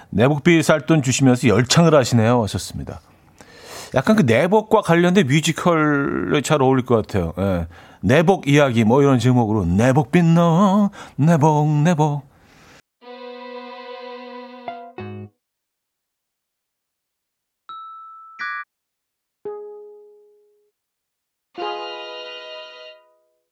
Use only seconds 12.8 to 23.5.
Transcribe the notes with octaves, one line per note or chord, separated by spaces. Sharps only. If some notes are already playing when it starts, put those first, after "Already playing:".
B3 B4 C5
F5
G#2 F#4
E6
D6 F#6 G#6 A#6 B6 D7
G#4
F4 G#4 B4 D#5 F6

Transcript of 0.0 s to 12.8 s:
내복비 쌀돈 주시면서 열창을 하시네요. 하셨습니다. 약간 그 내복과 관련된 뮤지컬에 잘 어울릴 것 같아요. 예. 내복 이야기, 뭐 이런 제목으로, 내복빛 너, 내복, 내복.